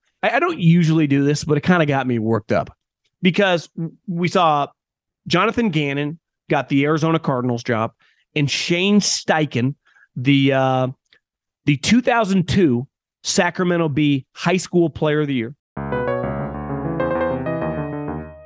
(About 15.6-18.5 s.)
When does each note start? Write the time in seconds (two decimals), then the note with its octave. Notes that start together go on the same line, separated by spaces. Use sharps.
15.77 C#2
15.92 B2 B4
16.07 B2 C#5
16.23 C#2 C#5
16.39 D2
16.54 D2
16.69 C#3
16.85 E3
17.00 E2 C5
17.11 C5
17.15 E2
17.21 C5
17.30 C3
17.46 E3 D#5
17.61 D#2 D#5
17.77 D3
17.92 D3
18.08 D#2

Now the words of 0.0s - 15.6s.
I, I don't usually do this, but it kind of got me worked up because we saw Jonathan Gannon got the Arizona Cardinals job, and Shane Steichen, the uh, the 2002 Sacramento Bee High School Player of the Year.